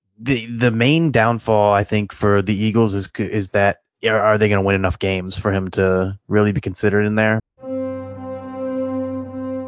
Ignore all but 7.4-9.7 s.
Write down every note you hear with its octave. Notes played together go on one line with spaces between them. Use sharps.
G2 C4
C4
C4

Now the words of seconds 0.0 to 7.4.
the the main downfall I think for the Eagles is is that are they going to win enough games for him to really be considered in there?